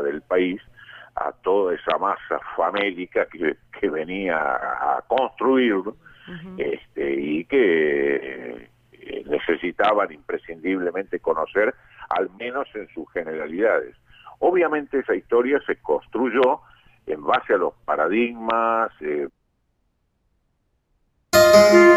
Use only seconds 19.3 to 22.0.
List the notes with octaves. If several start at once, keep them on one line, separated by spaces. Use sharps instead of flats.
F4 D#5
G#3
F4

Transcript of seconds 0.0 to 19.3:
del país a toda esa masa famélica que, que venía a construirlo este, y que eh, necesitaban imprescindiblemente conocer al menos en sus generalidades. Obviamente esa historia se construyó en base a los paradigmas, eh,